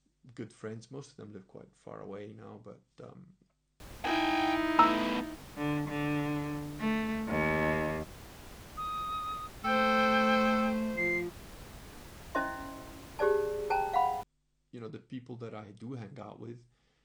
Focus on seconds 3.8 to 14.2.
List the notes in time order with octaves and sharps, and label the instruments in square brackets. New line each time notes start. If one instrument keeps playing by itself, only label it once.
[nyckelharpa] D#4 E4 [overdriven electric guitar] G5 G#5
[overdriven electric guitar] A3 B3 [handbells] A#5 E6
[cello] D3
D3
A3
D#2
[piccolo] D#6
[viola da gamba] A3 C5 [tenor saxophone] A4 [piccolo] G5
[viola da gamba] F3 [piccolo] C7
[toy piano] C#4 E4 C5 D#5 E5 C6
G4 G#4 C5 D5 A5
C5 G5 A5 A#5
F5 F#5 B5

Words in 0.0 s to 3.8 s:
good friends. Most of them live quite far away now, but um,